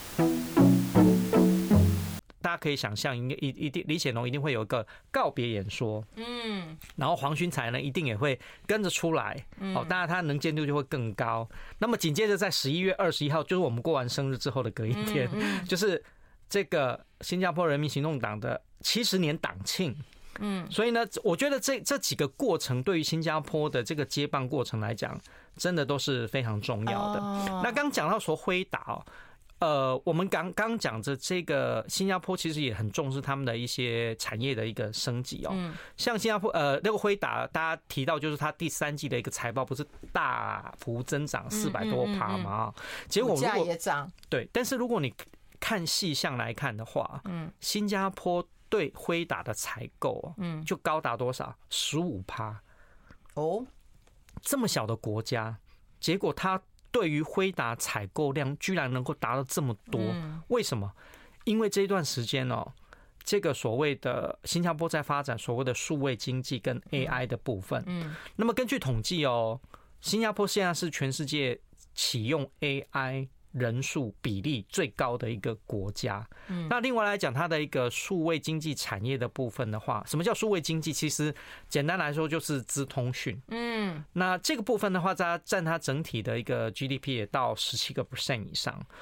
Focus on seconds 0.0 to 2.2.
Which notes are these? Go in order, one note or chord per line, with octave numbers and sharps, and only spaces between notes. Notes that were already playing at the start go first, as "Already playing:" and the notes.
E3 B3 E4
B2 F#3 C#4 E4
A2 F#3 B3 D#4 A4
F#3 B3 E4 A4
F#2 E3 G#3